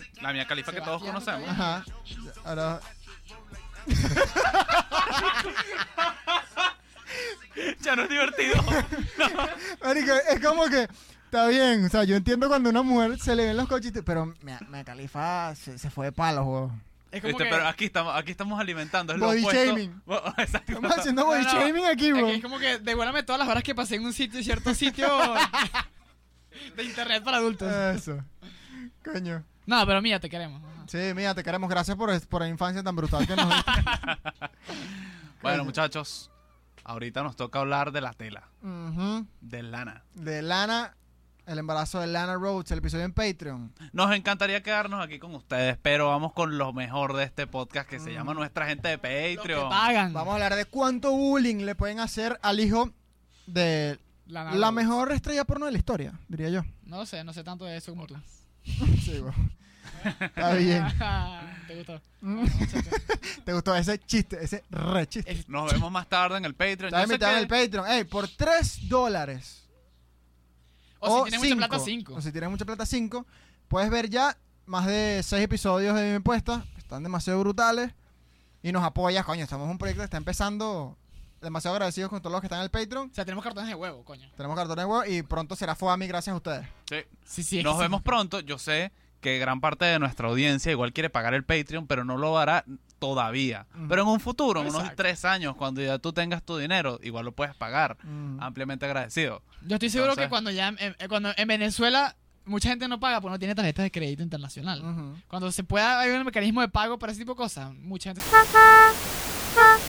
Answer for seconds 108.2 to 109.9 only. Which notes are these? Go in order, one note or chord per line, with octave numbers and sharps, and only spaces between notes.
A4
A4
A#4
A4